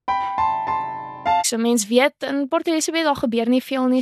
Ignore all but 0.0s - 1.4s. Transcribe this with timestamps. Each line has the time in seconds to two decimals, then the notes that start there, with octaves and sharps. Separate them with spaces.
0.08 G5 B5
0.38 A5 C6
0.67 A5 C6
1.26 F5 A5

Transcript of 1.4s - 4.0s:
So mense weet in Port Elizabeth daar gebeur nie veel nie.